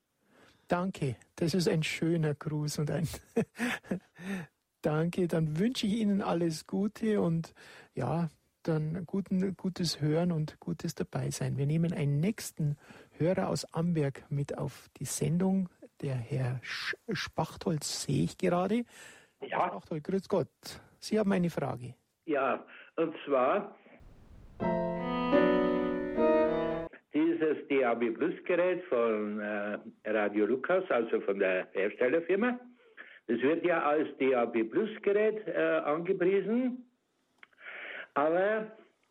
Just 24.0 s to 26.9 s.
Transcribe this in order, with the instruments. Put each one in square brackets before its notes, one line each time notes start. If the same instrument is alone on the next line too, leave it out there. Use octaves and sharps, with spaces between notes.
[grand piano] F3 A3 F4 [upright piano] C5 E5 A#5
[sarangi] B3
[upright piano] F#3 D4 D5
[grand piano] A#3 E4 A#4 [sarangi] D#4
[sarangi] E3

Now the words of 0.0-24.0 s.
Danke, das ist ein schöner Gruß und ein Danke. Dann wünsche ich Ihnen alles Gute und ja, dann guten, gutes Hören und gutes Dabeisein. Wir nehmen einen nächsten Hörer aus Amberg mit auf die Sendung. Der Herr Spachtholz sehe ich gerade. Ja. Spachtholz, grüß Gott. Sie haben eine Frage. Ja, und zwar